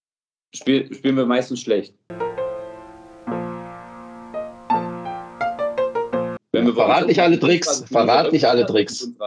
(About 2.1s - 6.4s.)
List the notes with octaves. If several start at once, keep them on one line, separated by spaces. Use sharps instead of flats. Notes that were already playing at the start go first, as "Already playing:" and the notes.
Already playing: A2 F3
A#4
C5
A#2 F3
D#5
A#2 F3 A5
G5
F5
D5
C5
A#4
A#2 F3 C5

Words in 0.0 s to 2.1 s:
spiel, spielen wir meistens schlecht.